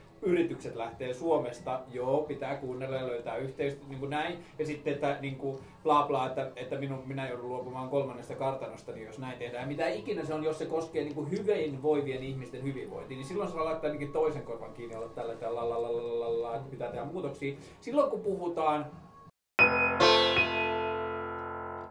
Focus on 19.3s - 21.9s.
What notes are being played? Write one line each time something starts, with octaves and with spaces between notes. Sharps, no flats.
F1 B4 D#7
A3 F4 C5
D#7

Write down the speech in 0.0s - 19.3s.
yritykset lähtee Suomesta, joo, pitää kuunnella ja löytää yhteistyötä, niin kuin näin. Ja sitten, että niin kuin, bla bla, että, että minun, minä joudun luopumaan kolmannesta kartanosta, niin jos näin tehdään. Mitä ikinä se on, jos se koskee niin kuin hyvinvoivien ihmisten hyvinvointia, niin silloin se saa laittaa ainakin toisen korvan kiinni olla tällä tällä la, la, la, että pitää tehdä muutoksia. Silloin kun puhutaan